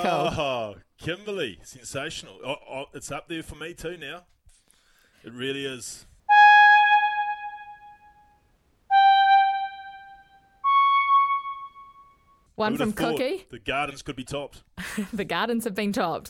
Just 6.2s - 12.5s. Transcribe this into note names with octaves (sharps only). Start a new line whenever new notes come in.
G#5
G5
C#6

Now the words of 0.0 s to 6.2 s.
Oh, Kimberley, sensational. Oh, oh, it's up there for me too now. It really is.